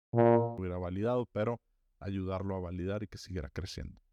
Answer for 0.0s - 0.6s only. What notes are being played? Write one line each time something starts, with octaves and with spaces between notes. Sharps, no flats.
A#2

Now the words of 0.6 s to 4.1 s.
hubiera validado, pero ayudarlo a validar y que siguiera creciendo.